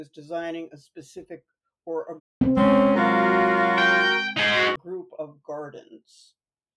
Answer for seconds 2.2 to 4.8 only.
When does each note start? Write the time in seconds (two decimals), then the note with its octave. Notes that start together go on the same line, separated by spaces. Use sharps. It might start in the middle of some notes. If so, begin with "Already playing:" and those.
2.41 C4
2.57 G#3 C4 C#4
2.95 F#3 F4 F#4 A#4 F5
3.78 G5
4.37 D#4 G#4
4.55 F#4